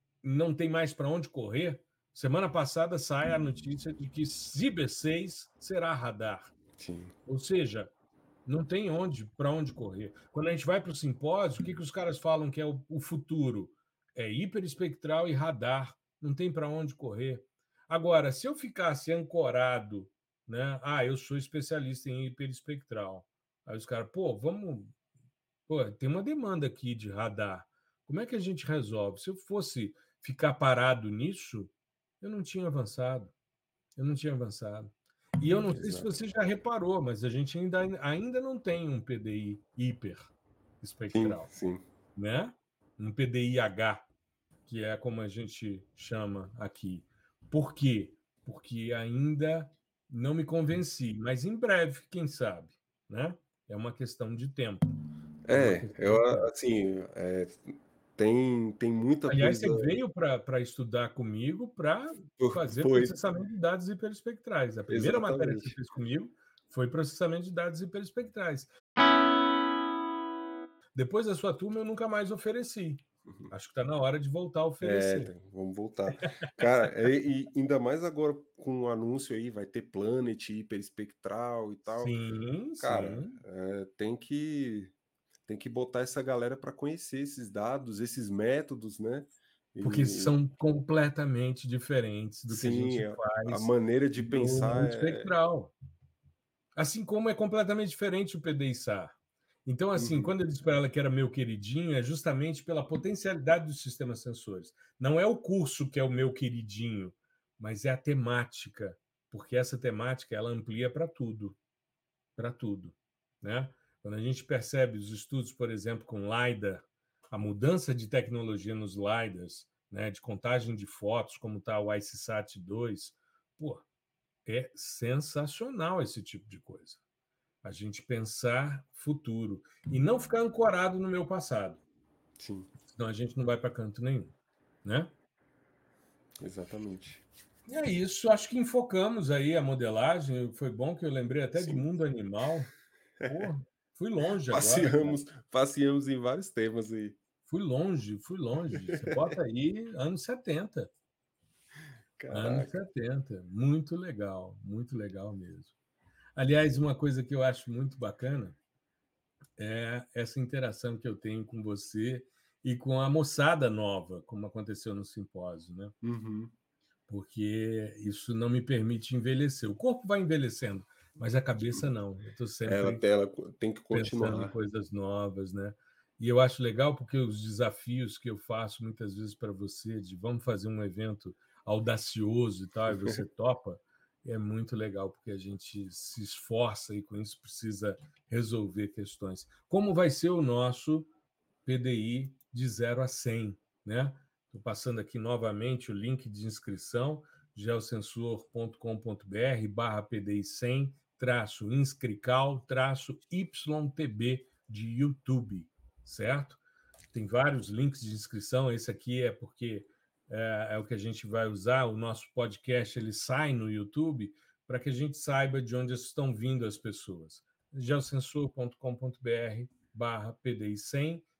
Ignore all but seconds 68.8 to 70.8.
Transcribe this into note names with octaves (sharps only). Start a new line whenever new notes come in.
B3 C#4 E4